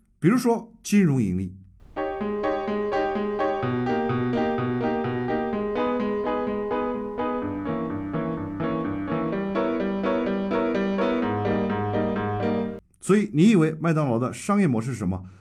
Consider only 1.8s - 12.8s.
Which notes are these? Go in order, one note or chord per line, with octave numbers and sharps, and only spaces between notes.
D#4 G4 C#5
G#3
D#4 G4 C#5
G#3
D#4 G4 C#5
G#3
D#4 G4 C#5
B2
A#3 D#4 G4
B2
A#3 D#4 G4
B2
A#3 D#4 G4
B2
A#3 D#4 G4
G#3
B3 D#4 G#4 B4
G#3
B3 D#4 G#4 B4
G#3
B3 D#4 G#4 B4
G#3
B3 D#4 G#4 B4
G2
E3 A#3 C#4
G2
E3 A#3 C#4
G2
E3 A#3 C#4
G2
E3 A#3 C#4
G3
B3 E4 A#4 C#5
G3
B3 E4 A#4 C#5
G3
B3 E4 A#4 C#5
G3
B3 E4 A#4 C#5
G#2
G3 A#3 D#4
G#2
G3 A#3 D#4
G#2
G3 A#3 D#4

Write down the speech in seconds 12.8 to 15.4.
所以你以为麦当劳的商业模式是什么？